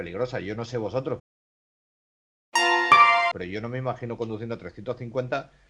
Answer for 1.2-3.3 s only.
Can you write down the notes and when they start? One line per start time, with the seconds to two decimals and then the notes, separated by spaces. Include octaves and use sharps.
2.55 B3 F4 A5 A#5
2.92 C5 F5 C6 D6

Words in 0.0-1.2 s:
peligrosa. Yo no sé vosotros,